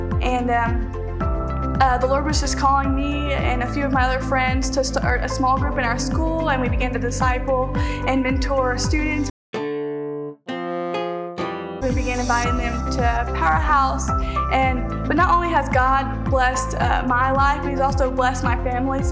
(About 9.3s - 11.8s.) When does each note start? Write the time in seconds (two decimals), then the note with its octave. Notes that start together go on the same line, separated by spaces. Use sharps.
9.54 D3 A3
10.49 F3 C4
10.94 G#4
11.38 F2 E3 G3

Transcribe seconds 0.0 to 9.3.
and. Um, uh, the Lord was just calling me and a few of my other friends to start a small group in our school, and we began to disciple and mentor students.